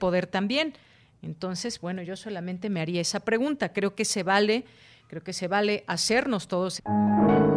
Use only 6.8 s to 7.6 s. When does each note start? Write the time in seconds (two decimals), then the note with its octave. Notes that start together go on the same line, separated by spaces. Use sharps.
6.86 G#2 G#5
7.07 G#5
7.17 D#3 A3 C#4 E4
7.29 F#5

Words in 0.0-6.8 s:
poder también. Entonces, bueno, yo solamente me haría esa pregunta. Creo que se vale, creo que se vale hacernos todos